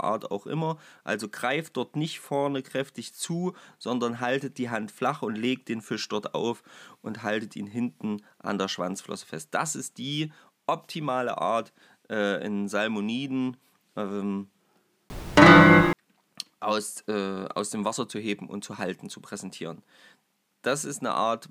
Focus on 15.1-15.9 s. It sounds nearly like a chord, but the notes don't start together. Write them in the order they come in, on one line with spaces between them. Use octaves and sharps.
G2 E3 F3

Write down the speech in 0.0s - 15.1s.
Art auch immer. Also greift dort nicht vorne kräftig zu, sondern haltet die Hand flach und legt den Fisch dort auf und haltet ihn hinten an der Schwanzflosse fest. Das ist die optimale Art, äh, in Salmoniden ähm,